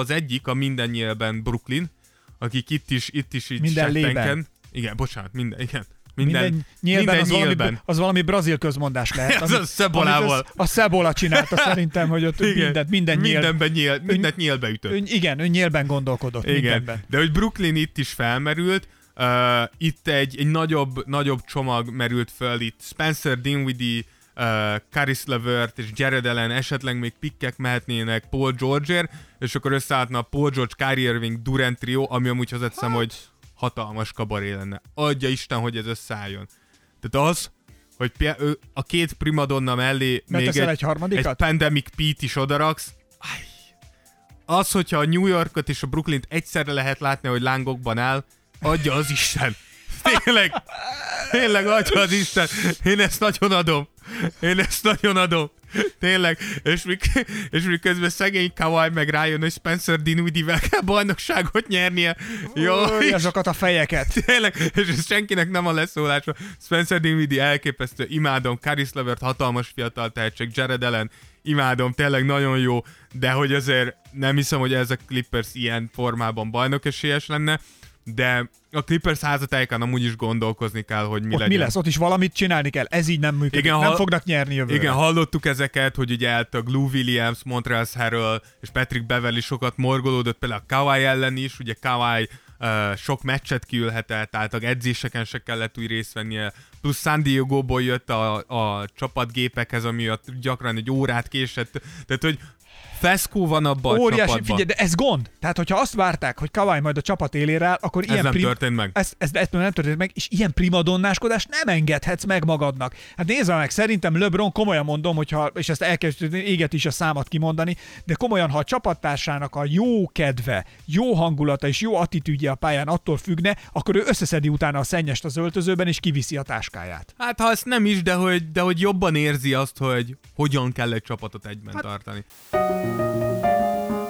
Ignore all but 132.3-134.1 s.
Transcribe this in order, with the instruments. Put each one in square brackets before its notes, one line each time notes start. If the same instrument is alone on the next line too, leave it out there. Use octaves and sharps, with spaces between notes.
[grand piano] F#3 D#5 F#5
F#3
A#2
A#2 D#5
A#2
D#5
F#3
G#3 D5 F5
G#3
G#3
G#3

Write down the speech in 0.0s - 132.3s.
Az egyik a minden nyilben Brooklyn, akik itt is, itt is így Minden lében. Igen, bocsánat, minden, igen. Minden, Minden, nyilván, minden az, valami, nyílben. az valami brazil közmondás lehet. Ez a Cebolával. amit az- A Szebola csinálta szerintem, hogy ott Igen. mindent, minden nyíl, Mindenben nyíl, mindent nyílbe ütött. ő, igen, ő nyílben gondolkodott Igen, mindenben. de hogy Brooklyn itt is felmerült, uh, itt egy, egy nagyobb, nagyobb csomag merült föl, itt Spencer Dinwiddie, uh, Caris LeVert és Jared Allen, esetleg még pikkek mehetnének Paul George-ért, és akkor összeállna a Paul George, Kyrie Irving, Durant trio, ami amúgy hozzáteszem, hogy hatalmas kabaré lenne. Adja Isten, hogy ez összeálljon. Tehát az, hogy a két primadonna mellé még egy, egy harmadikat? egy Pandemic Pete is odaraksz, Aj. az, hogyha a New Yorkot és a Brooklynt egyszerre lehet látni, hogy lángokban áll, adja az Isten. Tényleg, tényleg az Isten. Én ezt nagyon adom. Én ezt nagyon adom. Tényleg. És, mik, és miközben szegény Kawhi meg rájön, hogy Spencer Dinwiddie-vel kell bajnokságot nyernie. Jó, Új, azokat a fejeket. Tényleg, és ez senkinek nem a leszólása. Spencer Dinwiddie elképesztő, imádom, Caris Levert hatalmas fiatal tehetség, Jared Allen, imádom, tényleg nagyon jó, de hogy azért nem hiszem, hogy ez a Clippers ilyen formában bajnok esélyes lenne, de a Clippers házatáján amúgy is gondolkozni kell, hogy mi Ott legyen. mi lesz? Ott is valamit csinálni kell. Ez így nem működik. Igen, nem fognak nyerni jövőre. Igen, hallottuk ezeket, hogy ugye eltag Lou Williams, Montrezl Harrell és Patrick Beverly sokat morgolódott, például a Kawhi ellen is, ugye Kawhi uh, sok meccset kiülhetett, tehát a edzéseken se kellett úgy részt vennie, plusz San Diego-ból jött a, a csapatgépekhez, amiatt gyakran egy órát késett, tehát hogy feszkó van abban a Óriási, csapatban. figyelj, de ez gond. Tehát, hogyha azt várták, hogy Kawai majd a csapat élére áll, akkor Ez ilyen nem történt meg. Ez, ez, ez nem történt meg, és ilyen primadonnáskodást nem engedhetsz meg magadnak. Hát nézd meg, szerintem LeBron komolyan mondom, hogyha, és ezt elkezdődni, éget is a számat kimondani, de komolyan, ha a csapattársának a jó kedve, jó hangulata és jó attitűdje a pályán attól függne, akkor ő összeszedi utána a szennyest az öltözőben, és kiviszi a táskáját. Hát ha ezt nem is, de hogy, de hogy jobban érzi azt, hogy hogyan kell egy csapatot egyben hát, tartani.